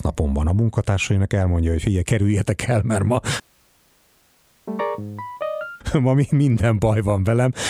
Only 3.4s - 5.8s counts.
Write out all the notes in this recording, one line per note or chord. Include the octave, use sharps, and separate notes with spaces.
G3 A3
G#4 A#4 D5 A#5 C#6
G#2
B5
D5 D#5
F6